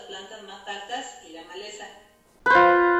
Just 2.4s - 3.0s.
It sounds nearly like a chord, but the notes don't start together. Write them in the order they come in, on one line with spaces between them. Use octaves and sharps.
B4 C5 F4